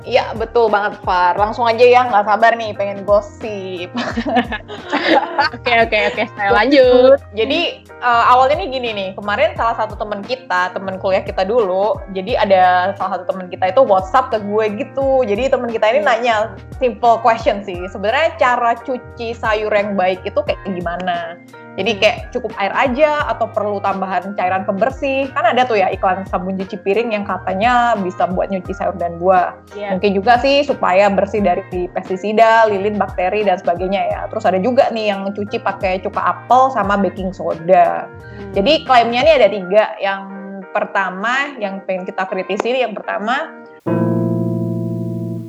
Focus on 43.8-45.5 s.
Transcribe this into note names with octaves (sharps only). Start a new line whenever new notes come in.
A#2 D#3 F3 A3 E4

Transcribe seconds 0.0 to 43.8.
Iya betul banget Far. Langsung aja ya nggak sabar nih pengen gosip. Oke oke oke saya lanjut. Jadi uh, awalnya nih gini nih. Kemarin salah satu teman kita, teman kuliah kita dulu jadi ada salah satu teman kita itu WhatsApp ke gue gitu jadi teman kita ini hmm. nanya simple question sih sebenarnya cara cuci sayur yang baik itu kayak gimana jadi hmm. kayak cukup air aja atau perlu tambahan cairan pembersih kan ada tuh ya iklan sabun cuci piring yang katanya bisa buat nyuci sayur dan buah yeah. mungkin juga sih supaya bersih dari pestisida lilin bakteri dan sebagainya ya terus ada juga nih yang cuci pakai cuka apel sama baking soda hmm. jadi klaimnya nih ada tiga yang pertama yang pengen kita kritisi yang pertama